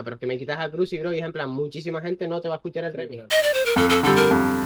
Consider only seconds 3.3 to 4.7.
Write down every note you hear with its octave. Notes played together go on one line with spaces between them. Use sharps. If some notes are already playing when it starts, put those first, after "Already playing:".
D#5
D5
C5
A#4
F2 A4
A4
D3 G3 A4
A#4
F2